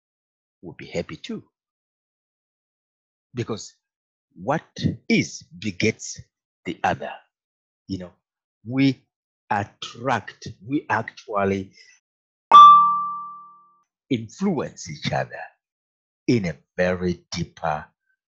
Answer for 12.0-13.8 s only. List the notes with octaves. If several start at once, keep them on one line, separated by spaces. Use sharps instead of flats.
A#5 D6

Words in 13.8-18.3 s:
influence each other in a very deeper,